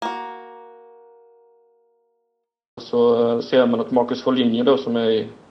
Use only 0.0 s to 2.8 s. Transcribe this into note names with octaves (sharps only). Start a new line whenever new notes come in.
A#3 F#4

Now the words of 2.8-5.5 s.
så ser man att Marcus Foligno då som är i